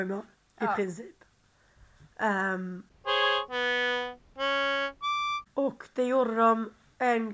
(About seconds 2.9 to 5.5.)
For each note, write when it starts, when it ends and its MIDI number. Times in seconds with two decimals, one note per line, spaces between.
3.07 3.39 68
3.07 3.39 72
3.07 3.39 73
3.51 4.10 59
4.38 4.86 61
5.03 5.37 86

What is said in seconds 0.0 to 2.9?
mål. I Ja. princip. Ehm,